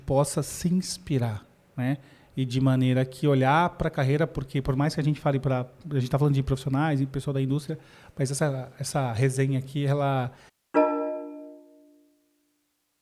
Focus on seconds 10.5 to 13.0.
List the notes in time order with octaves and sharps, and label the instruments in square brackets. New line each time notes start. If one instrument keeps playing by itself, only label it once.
[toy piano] D4 F4 A#4 D#5 A5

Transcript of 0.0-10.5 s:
possa se inspirar, né? e de maneira que olhar para a carreira, porque por mais que a gente fale para. A gente está falando de profissionais e pessoal da indústria, mas essa, essa resenha aqui, ela,